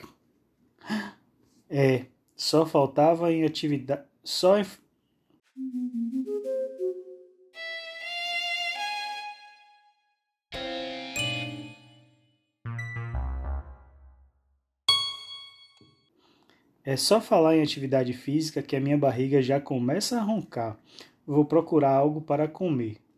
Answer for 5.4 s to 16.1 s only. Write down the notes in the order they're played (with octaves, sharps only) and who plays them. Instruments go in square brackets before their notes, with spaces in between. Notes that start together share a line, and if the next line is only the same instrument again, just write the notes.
[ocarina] C4
B3
A#3
C4
G#4
C5
F#4
[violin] E5
F5
G#5
[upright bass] B3 [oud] C4 E4 F4 [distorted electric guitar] F5 G#5
[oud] G#2 D4 [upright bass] B2 A3 [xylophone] D#7 F#7
[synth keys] A#2
B6
A#2
C2
C#2
[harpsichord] C#6